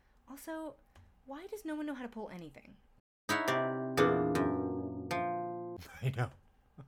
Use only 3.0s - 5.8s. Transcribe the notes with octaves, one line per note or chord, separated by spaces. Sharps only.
D#4 E4 C#5 F#5
C3 D5
E2 A#2 D4 F#5
F#2
F3